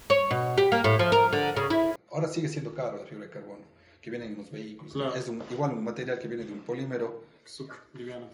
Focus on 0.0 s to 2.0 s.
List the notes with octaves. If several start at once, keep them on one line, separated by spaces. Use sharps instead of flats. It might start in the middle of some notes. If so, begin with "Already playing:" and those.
C#5
B2
G4
A#3
A2
F3
A#4
D3
C#3
E4